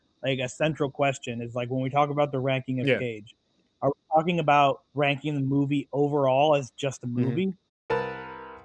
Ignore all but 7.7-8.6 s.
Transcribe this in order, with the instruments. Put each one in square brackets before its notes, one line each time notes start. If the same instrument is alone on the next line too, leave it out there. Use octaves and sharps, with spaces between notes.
[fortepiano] C2 A#4 B4 A5